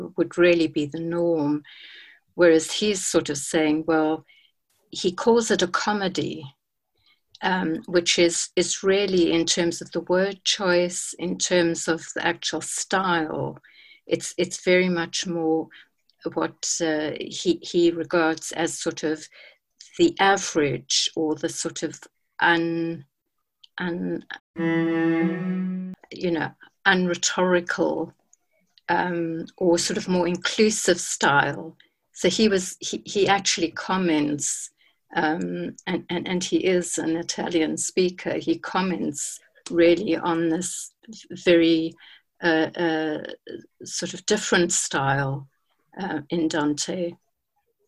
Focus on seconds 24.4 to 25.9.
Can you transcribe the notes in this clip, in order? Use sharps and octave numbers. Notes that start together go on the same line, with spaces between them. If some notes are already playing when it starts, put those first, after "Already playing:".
E3
E3
F#3